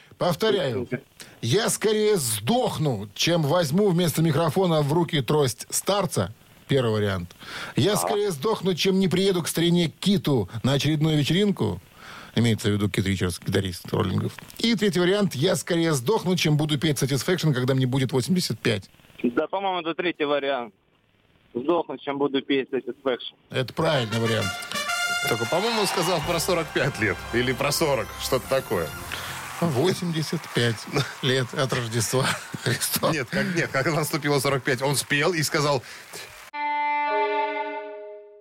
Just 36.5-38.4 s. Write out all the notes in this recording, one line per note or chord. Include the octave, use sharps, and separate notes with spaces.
D4
G#4 D#5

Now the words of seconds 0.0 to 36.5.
Повторяю. Я скорее сдохну, чем возьму вместо микрофона в руки трость старца. Первый вариант. Я скорее сдохну, чем не приеду к старине Киту на очередную вечеринку. Имеется в виду Кит Ричардс, гитарист роллингов. И третий вариант. Я скорее сдохну, чем буду петь Satisfaction, когда мне будет 85. Да, по-моему, это третий вариант. Сдохну, чем буду петь Satisfaction. Это правильный вариант. Только, по-моему, он сказал про 45 лет. Или про 40. Что-то такое. 85 лет от Рождества Христова. Нет, как, нет, как наступило 45, он спел и сказал